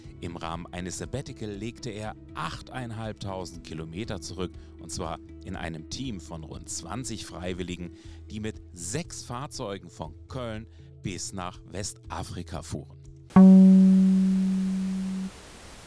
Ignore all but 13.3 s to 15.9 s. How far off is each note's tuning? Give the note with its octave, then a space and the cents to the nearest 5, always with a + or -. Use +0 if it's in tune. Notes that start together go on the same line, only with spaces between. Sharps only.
F#3 +40